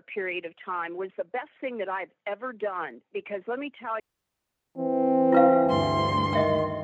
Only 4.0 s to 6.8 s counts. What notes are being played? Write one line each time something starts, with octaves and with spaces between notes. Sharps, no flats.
E3 C4
E4 B4 F5
D2 G2 C6
D#3 D#5 E5 G5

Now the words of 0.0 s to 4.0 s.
period of time was the best thing that i've ever done because let me tell